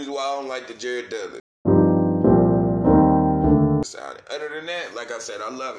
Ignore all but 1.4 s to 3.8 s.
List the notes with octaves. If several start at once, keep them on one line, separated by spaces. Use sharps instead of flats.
G2 F3 C4 D#4 G4
C2 A#2 F3 C4 G4
D#2 D#3 G3 C4 D#4
D#2 D3 A3 D4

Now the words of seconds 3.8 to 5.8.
signing. Other than that, like I said, I love